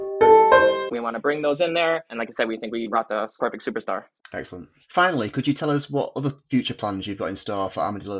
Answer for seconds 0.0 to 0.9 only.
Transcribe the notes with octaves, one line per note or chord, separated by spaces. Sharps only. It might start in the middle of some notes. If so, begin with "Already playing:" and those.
Already playing: G4 D#5
A4
C5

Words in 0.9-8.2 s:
We want to bring those in there. And like I said, we think we brought the perfect superstar. Excellent. Finally, could you tell us what other future plans you've got in store for Armadillo